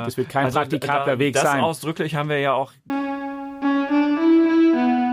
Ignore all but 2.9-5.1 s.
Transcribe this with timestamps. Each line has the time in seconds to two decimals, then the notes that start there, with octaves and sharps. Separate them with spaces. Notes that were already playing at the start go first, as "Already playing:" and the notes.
Already playing: C#4
3.62 C#4
3.91 D4
4.19 E4
4.48 E4
4.76 B3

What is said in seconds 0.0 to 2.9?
das wird kein also praktikabler da, Weg das sein. Das ausdrücklich haben wir ja auch